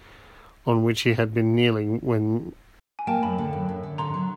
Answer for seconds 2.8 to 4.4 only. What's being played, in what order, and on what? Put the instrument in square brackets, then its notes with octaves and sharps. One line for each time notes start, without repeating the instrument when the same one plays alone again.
[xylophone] G#5
[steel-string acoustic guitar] A#3 [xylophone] G5 A5
[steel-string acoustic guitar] F#2 [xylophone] A5 B5
[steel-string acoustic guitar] D3
F#2
F#2
D3
[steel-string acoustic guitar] D3 [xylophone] A#5 C6
[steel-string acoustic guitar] F#3